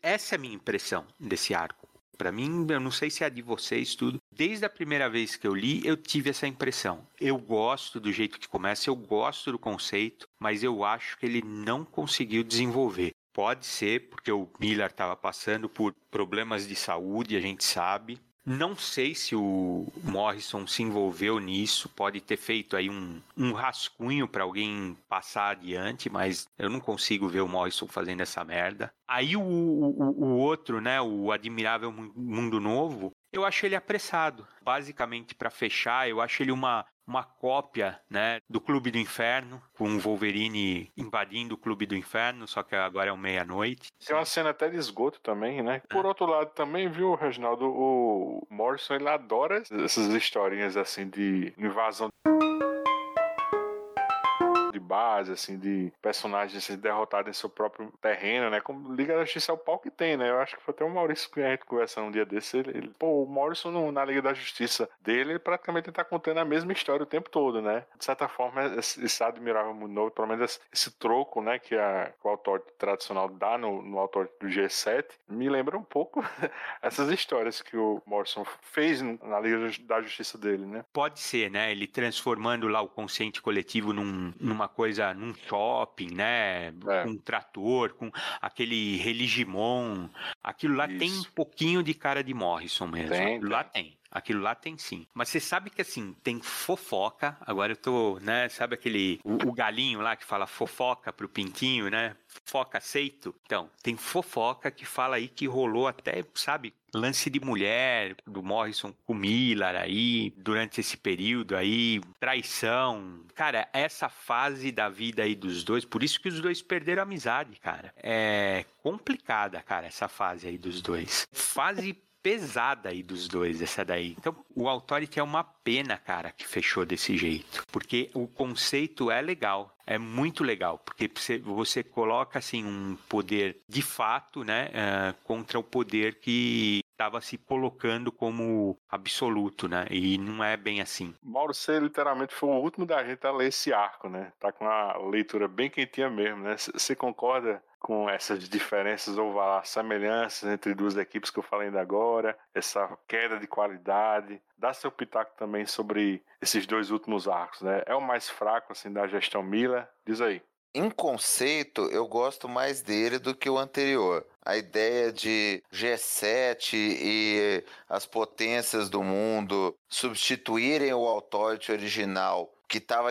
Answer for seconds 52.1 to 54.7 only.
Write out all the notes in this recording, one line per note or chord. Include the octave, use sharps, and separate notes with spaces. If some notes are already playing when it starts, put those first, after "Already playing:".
D#4
D#6
C#5
C6
E5
C#6
G#4
G5
E6
C6
F4
E6